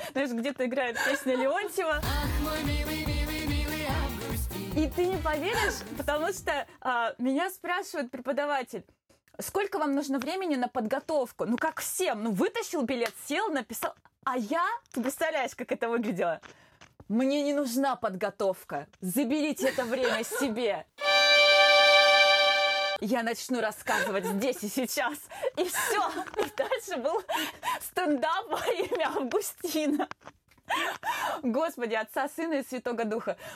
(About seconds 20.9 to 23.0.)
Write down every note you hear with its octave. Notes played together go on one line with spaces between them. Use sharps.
D5 G5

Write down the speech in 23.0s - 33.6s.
Я начну рассказывать здесь и сейчас. И все. И дальше был стендап во имя Августина. Господи, Отца, Сына и Святого Духа.